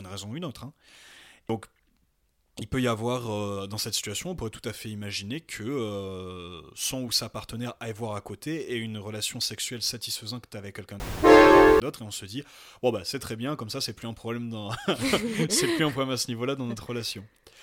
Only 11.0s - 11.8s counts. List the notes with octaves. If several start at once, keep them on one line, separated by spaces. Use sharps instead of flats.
D#4 F4 G4 A4 C5 C#5